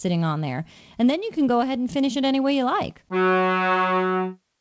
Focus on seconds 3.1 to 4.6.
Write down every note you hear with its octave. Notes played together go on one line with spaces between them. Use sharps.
F#3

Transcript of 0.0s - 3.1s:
sitting on there. And then you can go ahead and finish it any way you like.